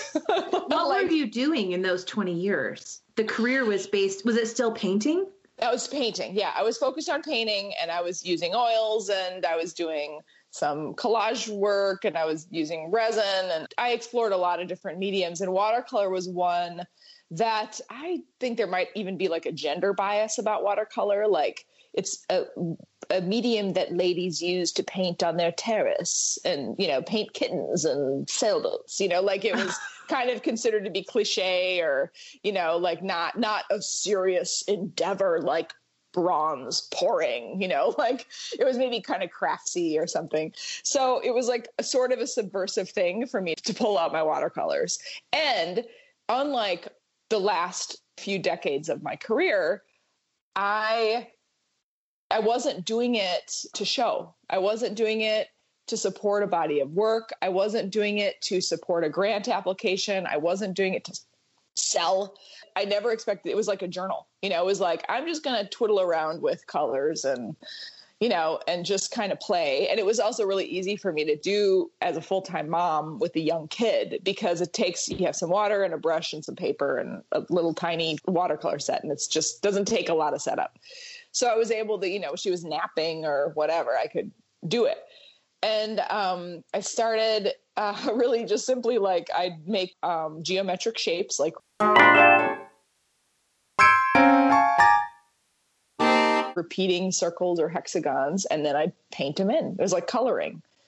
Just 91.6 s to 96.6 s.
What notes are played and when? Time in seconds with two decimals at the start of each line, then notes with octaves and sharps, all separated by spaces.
91.80 G#3 D#4 F#4
91.96 A#2 D4 G4 C5 B5 C6
92.14 G#4 D5 E5 F5 G5 A5
92.39 A4 C#5
93.79 C6 E6 G6 G#6 C#7 D7
94.15 C4 C#4 F5 A#5 D7
94.50 F5 G#5 A5 C#6
94.78 G#5 A#5 D6 A6
96.00 A#3 C4 D#4 G4 A5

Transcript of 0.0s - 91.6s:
what like, were you doing in those 20 years? The career was based, was it still painting? I was painting. Yeah, I was focused on painting and I was using oils and I was doing some collage work and I was using resin and I explored a lot of different mediums and watercolor was one that I think there might even be like a gender bias about watercolor like it's a, a medium that ladies use to paint on their terrace and you know paint kittens and sailboats you know like it was kind of considered to be cliche or you know like not not a serious endeavor like bronze pouring you know like it was maybe kind of craftsy or something. So it was like a sort of a subversive thing for me to pull out my watercolors. And unlike the last few decades of my career i I wasn't doing it to show. I wasn't doing it to support a body of work. I wasn't doing it to support a grant application. I wasn't doing it to sell. I never expected it was like a journal. You know, it was like I'm just going to twiddle around with colors and you know, and just kind of play. And it was also really easy for me to do as a full time mom with a young kid because it takes you have some water and a brush and some paper and a little tiny watercolor set, and it's just doesn't take a lot of setup. So I was able to, you know, she was napping or whatever, I could do it. And um, I started uh, really just simply like I'd make um, geometric shapes, like